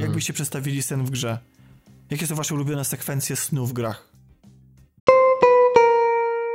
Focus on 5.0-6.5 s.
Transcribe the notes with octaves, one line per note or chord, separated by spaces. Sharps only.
C5
B4
A#4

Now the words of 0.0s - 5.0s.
Jak byście przedstawili sen w grze? Jakie są wasze ulubione sekwencje snu w grach?